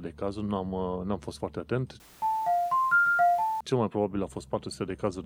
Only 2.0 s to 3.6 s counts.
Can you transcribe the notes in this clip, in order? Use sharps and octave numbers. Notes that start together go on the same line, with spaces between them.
A5
F5
C6
F6
F6
F5
A5